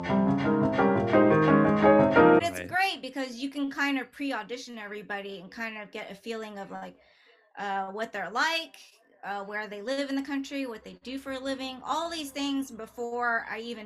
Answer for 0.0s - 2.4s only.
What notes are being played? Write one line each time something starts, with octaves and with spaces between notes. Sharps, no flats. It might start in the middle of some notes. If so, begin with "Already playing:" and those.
Already playing: F2
C3 G3
C#3
G#3 D#4 A#4
C3
G3 C#4 G4 A#4
A#2
G#3 D#4 G4 C5
D#3
G#3 C#4
G#3
D#4 G#4 C#5
C3
F3 A#3 D#4 A#4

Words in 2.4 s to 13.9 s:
right. it's great because you can kind of pre-audition everybody and kind of get a feeling of like uh, what they're like, uh, where they live in the country, what they do for a living, all these things before I even